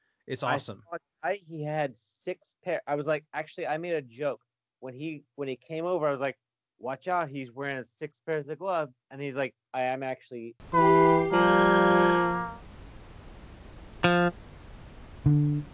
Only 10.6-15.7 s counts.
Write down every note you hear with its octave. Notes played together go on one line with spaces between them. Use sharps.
E3 G4 B4 C7
F3 G3 A#3 G6 G#6
F3
D3